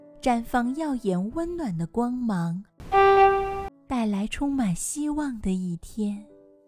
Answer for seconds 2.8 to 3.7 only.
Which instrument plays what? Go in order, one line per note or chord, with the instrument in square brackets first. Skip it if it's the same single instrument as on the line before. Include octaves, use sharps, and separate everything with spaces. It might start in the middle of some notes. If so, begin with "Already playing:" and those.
[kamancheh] G4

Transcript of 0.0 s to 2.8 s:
绽放耀眼温暖的光芒，